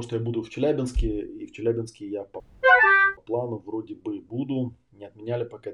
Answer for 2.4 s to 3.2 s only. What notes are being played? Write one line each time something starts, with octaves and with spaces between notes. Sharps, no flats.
C5
F#5
B4
A5
G4